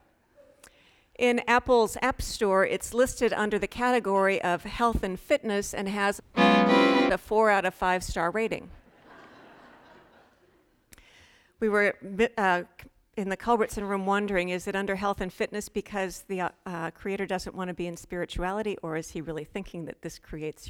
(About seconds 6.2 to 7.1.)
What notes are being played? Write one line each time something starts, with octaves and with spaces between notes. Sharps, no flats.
F#3 G#3 B3 C#4 F4
C4 C#4 E4 F4 G4 B4